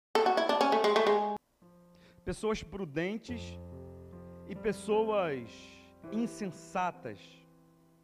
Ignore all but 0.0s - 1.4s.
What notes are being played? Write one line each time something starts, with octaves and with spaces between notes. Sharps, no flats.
A4
F#4
E4
D4
C#4
A3
G#3
A3
G#3